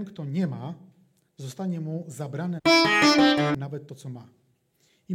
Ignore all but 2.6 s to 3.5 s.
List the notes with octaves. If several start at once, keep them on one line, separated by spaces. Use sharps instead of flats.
E4
G#3
D4
C4
D3